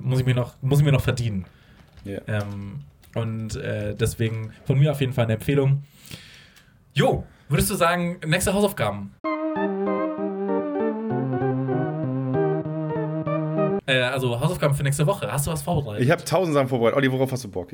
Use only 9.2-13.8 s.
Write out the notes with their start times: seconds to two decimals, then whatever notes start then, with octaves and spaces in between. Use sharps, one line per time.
9.24 D#4 C6
9.56 G3 A5
9.86 D#4 C5
10.18 G3
10.48 D4 A#4
10.75 G4
10.80 A3 A4
11.10 C3 F#4
11.33 F#4
11.41 C3 G4
11.68 G4
11.72 D#3 F#4
12.03 C3
12.34 D#3 G4
12.65 D#3
12.89 A#4
12.95 D#3 A4
13.26 D#3 D5
13.57 G3 D#5